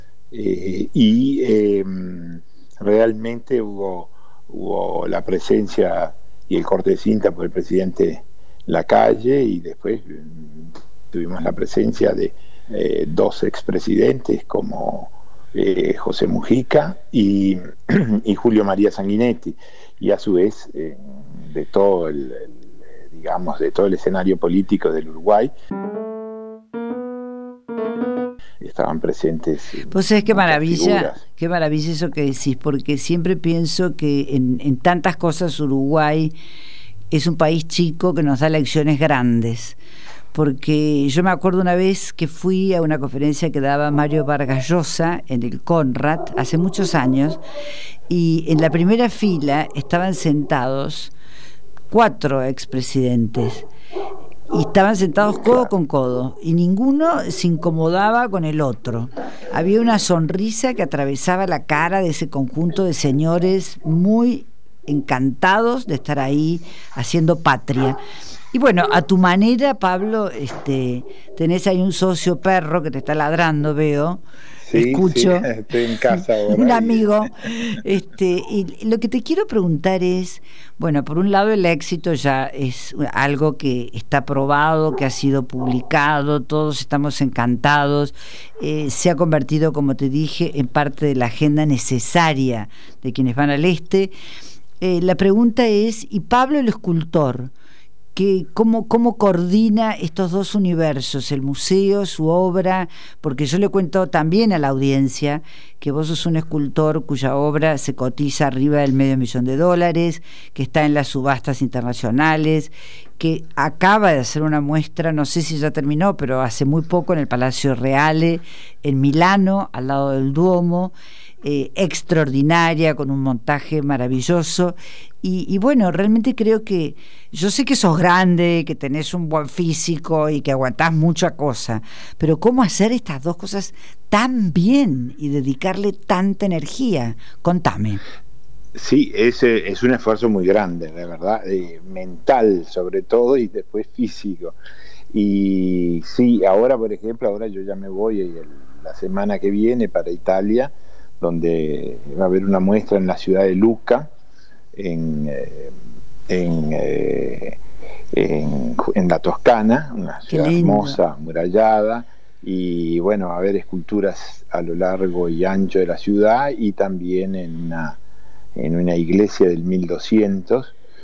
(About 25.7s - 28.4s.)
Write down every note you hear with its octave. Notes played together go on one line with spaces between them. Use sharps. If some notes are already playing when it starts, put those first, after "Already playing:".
G3
G#3
A3
A#3
B3
A#3
A3
A#3
A#3
B3
B3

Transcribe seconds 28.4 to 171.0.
estaban presentes. Pues es qué maravilla, qué maravilla eso que decís, porque siempre pienso que en, en tantas cosas Uruguay es un país chico que nos da lecciones grandes porque yo me acuerdo una vez que fui a una conferencia que daba Mario Vargas Llosa en el Conrad hace muchos años y en la primera fila estaban sentados cuatro expresidentes y estaban sentados codo con codo y ninguno se incomodaba con el otro. Había una sonrisa que atravesaba la cara de ese conjunto de señores muy encantados de estar ahí haciendo patria. Y bueno, a tu manera, Pablo, este, tenés ahí un socio perro que te está ladrando, veo. escucho. estoy en casa ahora. un amigo. Este, y lo que te quiero preguntar es, bueno, por un lado el éxito ya es algo que está probado, que ha sido publicado, todos estamos encantados, eh, se ha convertido, como te dije, en parte de la agenda necesaria de quienes van al este. Eh, la pregunta es, ¿y Pablo el escultor? Cómo, cómo coordina estos dos universos, el museo, su obra, porque yo le cuento también a la audiencia que vos sos un escultor cuya obra se cotiza arriba del medio millón de dólares, que está en las subastas internacionales, que acaba de hacer una muestra, no sé si ya terminó, pero hace muy poco en el Palacio Reale, en Milano, al lado del Duomo. Eh, extraordinaria, con un montaje maravilloso. Y, bueno, realmente creo que yo sé que sos grande, que tenés un buen físico y que aguantás mucha cosa, pero ¿cómo hacer estas dos cosas tan bien y dedicarle tanta energía? Contame. Sí, es, es un esfuerzo muy grande, la verdad, eh, mental sobre todo y después físico. Y sí, ahora, por ejemplo, ahora yo ya me voy la semana que viene para Italia, donde va a haber una muestra en la ciudad de Lucca, en, eh, eh, en, en, la Toscana, una ciudad hermosa, murallada, y bueno, va a haber esculturas a lo largo y ancho de la ciudad y también en una, en una iglesia del 1200